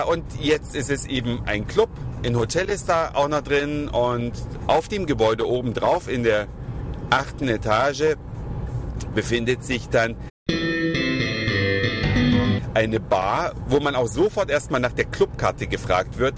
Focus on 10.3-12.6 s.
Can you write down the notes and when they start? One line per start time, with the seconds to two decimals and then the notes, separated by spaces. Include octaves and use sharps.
10.49 E3
10.94 C3
11.20 A2
11.47 G2
11.83 A2
12.03 G1
12.16 B3
12.32 G#2
12.44 G3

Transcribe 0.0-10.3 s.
Und jetzt ist es eben ein Club. Ein Hotel ist da auch noch drin. Und auf dem Gebäude oben drauf in der achten Etage befindet sich dann